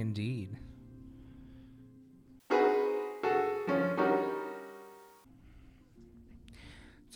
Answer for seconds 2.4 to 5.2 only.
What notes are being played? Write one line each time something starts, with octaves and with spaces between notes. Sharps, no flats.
C4 D#4 F#4 G#4 B4
F#4 G#4 A4
F3 C#4
G3 C#4 D#4 F#4 A#4